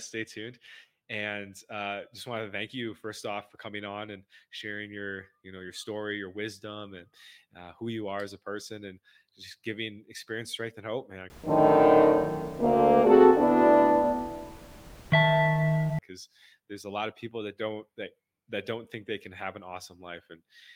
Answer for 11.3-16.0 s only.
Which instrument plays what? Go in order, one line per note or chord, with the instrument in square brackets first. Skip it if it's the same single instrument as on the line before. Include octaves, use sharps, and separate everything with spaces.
[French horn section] F#2 A2 D3 D#3
D2 A#3
C4 F#4 G#4 A4
D2 B3 D4 E4 D5
[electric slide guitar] D#3 E5 A5